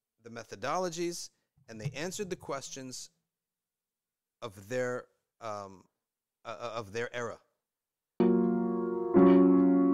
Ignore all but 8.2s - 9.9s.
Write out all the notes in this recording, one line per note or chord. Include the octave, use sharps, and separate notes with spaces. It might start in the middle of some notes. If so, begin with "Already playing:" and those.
Already playing: F#3 A#3 F4
F#3 C#4 F4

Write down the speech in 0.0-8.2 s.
the methodologies and they answered the questions of their um, uh, uh, of their era.